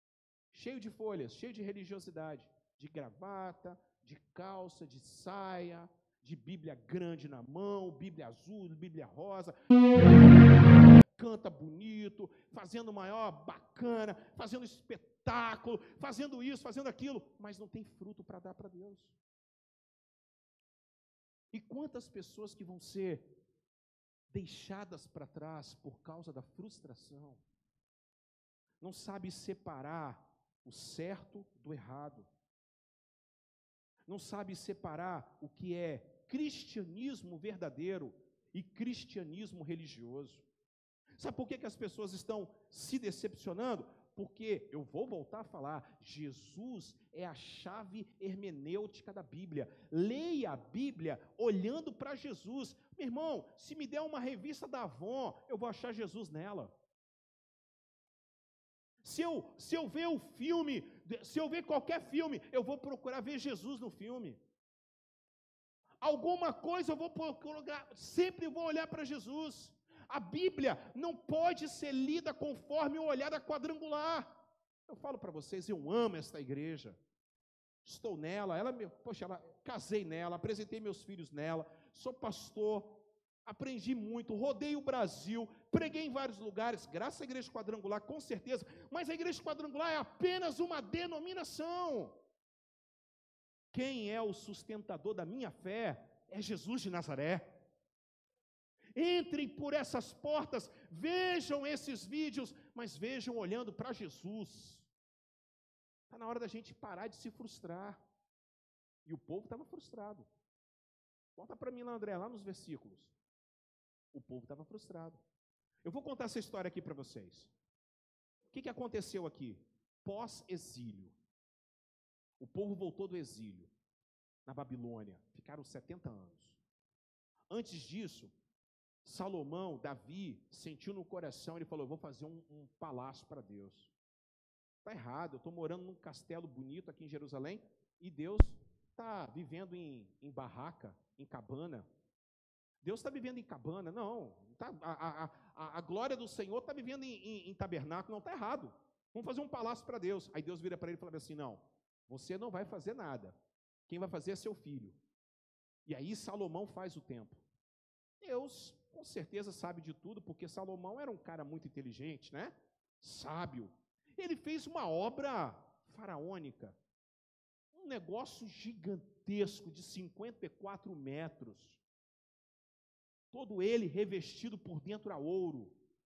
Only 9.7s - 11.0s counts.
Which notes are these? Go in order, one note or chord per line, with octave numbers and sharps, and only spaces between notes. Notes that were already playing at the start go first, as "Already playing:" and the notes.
Already playing: B3
F#2 C#3 F3 A#3
G#2 D#3 A#3